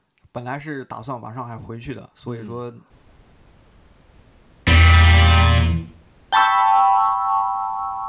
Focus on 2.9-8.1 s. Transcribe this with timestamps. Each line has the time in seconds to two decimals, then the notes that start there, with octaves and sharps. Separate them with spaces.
4.68 E2 A#2 G3
6.32 G5 A5 B5 C#6 E6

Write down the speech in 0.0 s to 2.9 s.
本来是打算晚上还回去的，所以说